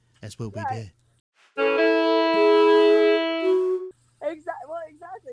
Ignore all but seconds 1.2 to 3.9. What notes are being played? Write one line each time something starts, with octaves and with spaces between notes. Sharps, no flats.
E3 C#4 A4
E4
G#4
F#4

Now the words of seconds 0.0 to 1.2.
That's what we did.